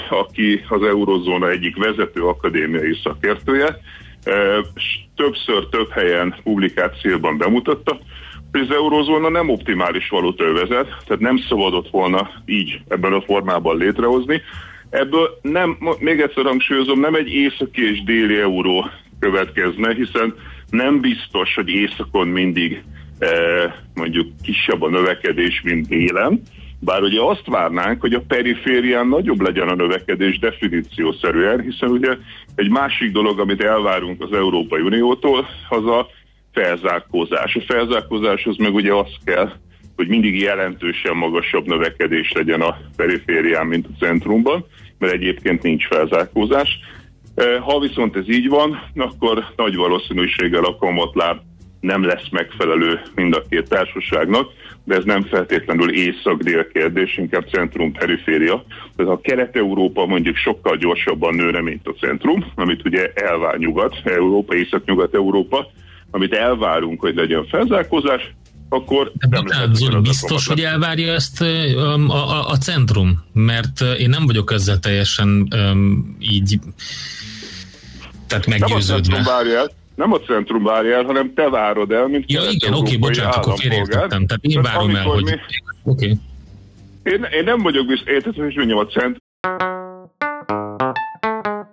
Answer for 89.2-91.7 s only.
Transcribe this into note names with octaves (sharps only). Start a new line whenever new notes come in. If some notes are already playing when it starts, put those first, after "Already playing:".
F#3
F#3
D4
G#2
C3
A5
A3
G#3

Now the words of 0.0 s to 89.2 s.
aki az eurozóna egyik vezető akadémiai szakértője, többször több helyen publikációban bemutatta, hogy az eurozóna nem optimális valutaövezet, tehát nem szabadott volna így ebben a formában létrehozni. Ebből nem, még egyszer hangsúlyozom, nem egy északi és déli euró következne, hiszen nem biztos, hogy északon mindig eh, mondjuk kisebb a növekedés, mint délen, bár ugye azt várnánk, hogy a periférián nagyobb legyen a növekedés definíciószerűen, hiszen ugye egy másik dolog, amit elvárunk az Európai Uniótól, az a felzárkózás. A felzárkózáshoz meg ugye az kell, hogy mindig jelentősen magasabb növekedés legyen a periférián, mint a centrumban, mert egyébként nincs felzárkózás. E, ha viszont ez így van, akkor nagy valószínűséggel a kamatláb nem lesz megfelelő mind a két társaságnak, de ez nem feltétlenül észak-dél kérdés, inkább centrum-periféria. Tehát a Kelet-Európa mondjuk sokkal gyorsabban nőne, mint a centrum, amit ugye elvár nyugat, Európa, észak-nyugat-európa, amit elvárunk, hogy legyen felzárkózás, akkor De nem lehet Zoli, biztos, hogy elvárja ezt a, a, a centrum? Mert én nem vagyok ezzel teljesen um, így tehát meggyőződve. Nem a várja el, nem a centrum várja el, hanem te várod el, mint Ja igen, oké, bocsánat, akkor félreértettem. Tehát én várom el, hogy... Mi... Oké. Okay. Én, én nem vagyok biztos, hogy mondjam, a cent,